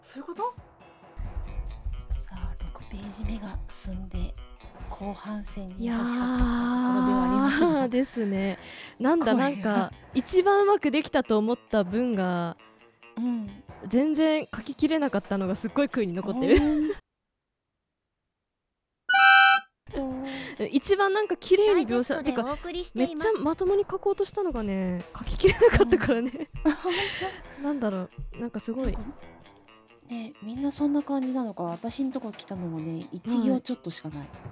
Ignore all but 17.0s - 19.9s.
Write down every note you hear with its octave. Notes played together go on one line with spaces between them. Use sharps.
G5 E6 F#6 G6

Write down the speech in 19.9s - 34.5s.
本一番なんか綺麗ダに描写てかめっちゃまともに書こうとしたのがね書ききれなかったからね、当 なんだろう。なんかすごい。ねみんなそんな感じなのか。私んとこ来たのもね1行ちょっとしかない、